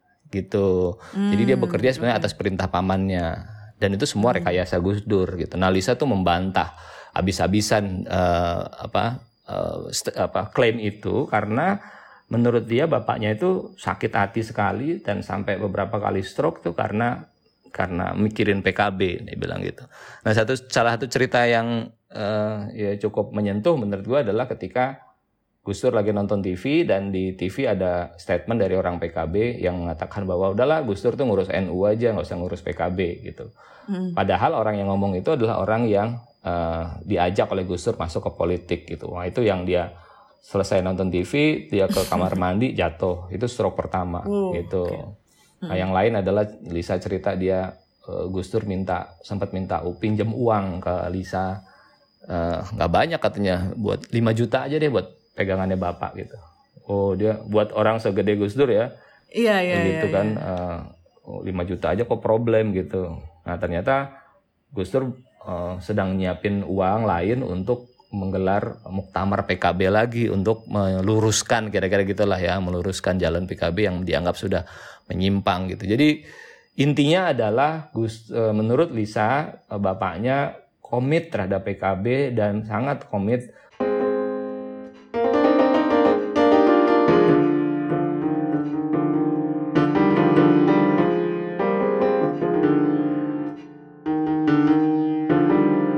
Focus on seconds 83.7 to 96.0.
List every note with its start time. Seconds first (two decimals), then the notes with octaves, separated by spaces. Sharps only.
83.80 G#3 C4
84.00 G#3 C4
85.14 A#3
85.24 C4
85.34 D4
85.44 C4 D#4
85.59 C4 D#4
85.74 C4 D#4
85.90 A#3 D4
86.05 G#3 C4
86.36 A#3 D4
86.52 D#4 G4
86.67 D4 F4
86.87 A#3 D4
87.08 F3 G#3
87.28 D3 F3
87.90 D3 F3
88.22 D#3
88.52 D3
88.73 D#3
88.93 D3 F3
89.13 D#3
89.75 D3 F3
89.95 D#3 G3
90.10 D#3
90.16 D3 F3
90.36 D3 F3
90.67 D#3 G3
90.98 F3 G#3
91.59 G3 A#3
91.80 G#3 C4
92.00 G#3 C4
92.21 D3 F3
92.41 F3 G#3
92.54 D#3
92.63 D3
94.06 D#3
94.26 D#3
94.47 D3
94.67 D#3
95.30 D3 F3
95.50 D#3 G3